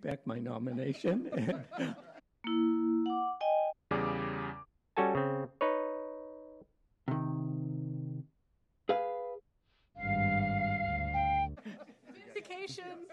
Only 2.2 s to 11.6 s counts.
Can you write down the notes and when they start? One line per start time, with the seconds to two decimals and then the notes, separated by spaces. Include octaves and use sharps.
2.44 A#3 E4
3.06 F#5 D6
3.41 D#5 G5 G#5
3.91 E2 C#3 G3 G#4 D5 D6
4.97 G3 C#4 F#4 A4 G#5 A5
5.15 C#3 C4
5.61 D#4 B4 C#5
7.08 C3 D#3
8.89 G#4 B4 F5
9.97 G#1 G2 F5
10.84 D2
11.14 G5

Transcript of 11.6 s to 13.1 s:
Vindication.